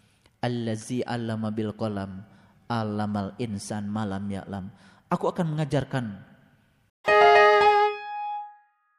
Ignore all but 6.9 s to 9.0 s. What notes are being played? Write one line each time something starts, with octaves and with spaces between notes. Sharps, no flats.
G#4 D#5
F5
D#5
G#5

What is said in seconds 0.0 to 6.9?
Allazi 'allama bil qalam, 'allamal insan malam ya'lam. Aku akan mengajarkan